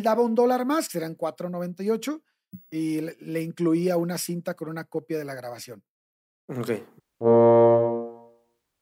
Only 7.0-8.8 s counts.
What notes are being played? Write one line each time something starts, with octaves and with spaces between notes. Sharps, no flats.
A#2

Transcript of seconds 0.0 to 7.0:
daba un dólar más, que serán 4.98, y le, le incluía una cinta con una copia de la grabación. Ok.